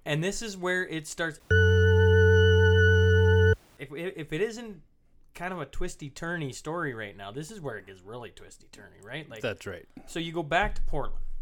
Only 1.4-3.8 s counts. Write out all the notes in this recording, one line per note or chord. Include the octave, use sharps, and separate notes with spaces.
F#2 A4 F#6